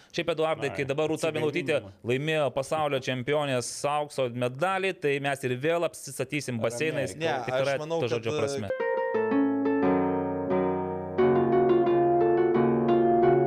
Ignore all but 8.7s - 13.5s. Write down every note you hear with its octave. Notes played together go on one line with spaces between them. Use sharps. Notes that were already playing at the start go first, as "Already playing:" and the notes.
Already playing: C5
A#4
A#4
A2 A4
C#4
A4
F#2 D#3
F#2 D#3
D#2 C#3 F#4
F4
F#4
F4
D#2 C#3 F4
A4
F#4
D#2 C#3 F#4
F4
C#3 F#4